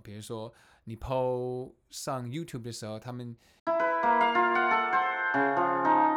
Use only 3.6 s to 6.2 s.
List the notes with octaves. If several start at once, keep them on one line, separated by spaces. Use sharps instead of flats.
E4
B4
A#3
F5
F4
F#5
A4
C5
C#3
F3
D#4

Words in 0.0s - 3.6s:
比如说，你 PO 上 YouTube 的时候，他们。